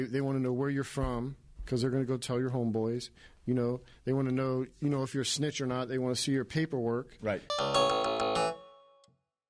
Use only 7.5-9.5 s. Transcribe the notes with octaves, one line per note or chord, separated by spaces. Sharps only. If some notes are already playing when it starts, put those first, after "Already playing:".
Already playing: D5
C#2
A1 C#5
A1
A1
A1
E3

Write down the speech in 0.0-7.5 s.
they want to know where you're from because they're going to go tell your homeboys. You know, they want to know, you know, if you're a snitch or not. They want to see your paperwork, Right.